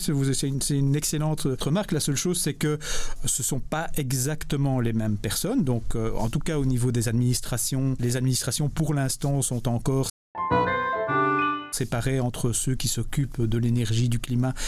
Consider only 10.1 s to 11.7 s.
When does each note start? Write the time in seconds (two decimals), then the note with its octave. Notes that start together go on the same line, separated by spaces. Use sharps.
10.35 A5 C6
10.51 B1 B4
10.67 C5 A6 C7
10.93 A4 E5
11.08 C#3 D4 G4
11.39 D#7 F#7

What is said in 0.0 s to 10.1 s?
C'est une, une, excellente remarque. La seule chose, c'est que ce sont pas exactement les mêmes personnes. Donc, euh, en tout cas, au niveau des administrations, les administrations pour l'instant sont encore